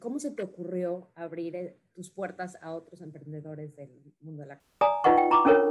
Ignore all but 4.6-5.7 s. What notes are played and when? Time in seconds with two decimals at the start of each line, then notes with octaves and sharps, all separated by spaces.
4.81 D5 G#5 A#5 D#6
5.04 D#4 F4 B4 D#5 F#5 C#6
5.17 G5
5.31 E4 A#5 B5 C#6 D6
5.45 C#4 D4 A4 A#4 C#5